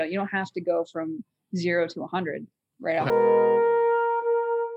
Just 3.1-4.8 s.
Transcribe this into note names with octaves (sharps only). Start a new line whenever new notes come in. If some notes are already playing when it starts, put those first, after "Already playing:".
Already playing: B2 G#3 B3 A#4
A#4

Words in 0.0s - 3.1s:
you don't have to go from zero to 100 right okay.